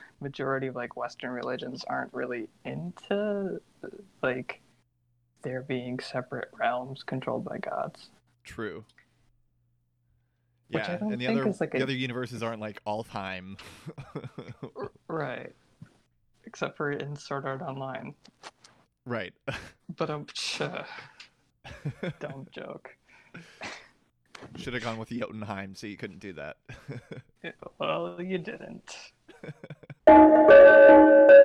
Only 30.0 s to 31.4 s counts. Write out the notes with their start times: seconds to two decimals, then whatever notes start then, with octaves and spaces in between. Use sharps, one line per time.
30.07 D#4 D#5
30.35 D#5
30.48 G#4 C#5
30.61 D#5
30.89 D#4
31.29 C#5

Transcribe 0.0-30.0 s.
majority of like Western religions aren't really into like there being separate realms controlled by gods. True. Which Yeah, and the other like, the a- other universes aren't like all time. Right. Except for in Sword Art Online. right. But um, I'm sure. dumb joke. Should have gone with Jotunheim, so you couldn't do that. well, you didn't.